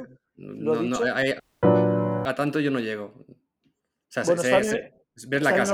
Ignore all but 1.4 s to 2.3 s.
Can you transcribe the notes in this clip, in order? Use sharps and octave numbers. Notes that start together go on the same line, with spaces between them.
A#2 F#3 D4 B4